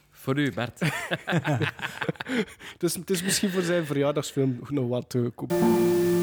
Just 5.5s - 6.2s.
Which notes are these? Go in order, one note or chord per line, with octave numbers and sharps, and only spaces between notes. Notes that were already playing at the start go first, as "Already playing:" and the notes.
Already playing: F3 D5
F3